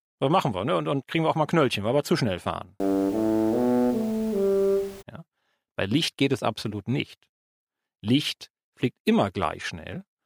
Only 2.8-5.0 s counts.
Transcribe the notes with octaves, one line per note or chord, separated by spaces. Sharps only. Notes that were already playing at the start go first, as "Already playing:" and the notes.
Already playing: G2
A2
B2
A3
G3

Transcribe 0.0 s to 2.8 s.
Was machen wir, ne? Und, und kriegen wir auch mal Knöllchen, weil wir zu schnell fahren.